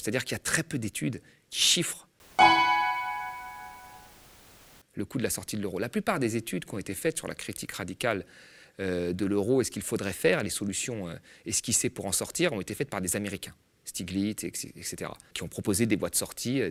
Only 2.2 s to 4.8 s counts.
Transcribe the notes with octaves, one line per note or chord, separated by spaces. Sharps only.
F#5 G#5 B5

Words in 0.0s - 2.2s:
C'est-à-dire qu'il y a très peu d'études qui chiffrent